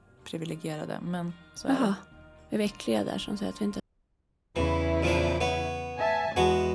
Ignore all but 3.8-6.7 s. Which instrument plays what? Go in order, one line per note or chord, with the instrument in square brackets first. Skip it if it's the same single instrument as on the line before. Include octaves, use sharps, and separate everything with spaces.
[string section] E2 C#3 E4 [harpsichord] E3
[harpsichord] A#2 F3 D4
B3 C#5
[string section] E5 G#5 A5
[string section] E2 [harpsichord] G#3 B3 F#4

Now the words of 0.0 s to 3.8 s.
privilegierade. Men så är det. Jaha. Är vi äckliga där som säger att vi inte